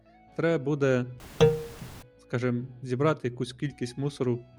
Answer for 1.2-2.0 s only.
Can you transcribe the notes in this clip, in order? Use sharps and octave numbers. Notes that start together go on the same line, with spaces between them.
D#3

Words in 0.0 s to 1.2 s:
треба буде,